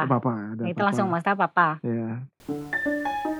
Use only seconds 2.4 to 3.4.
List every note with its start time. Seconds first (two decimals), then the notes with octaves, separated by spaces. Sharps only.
2.48 D3
2.73 A6
2.86 D4
3.05 G#5
3.25 D#4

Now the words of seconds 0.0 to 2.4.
Papa ada Nah, itu papa. langsung masalah papa. Iya.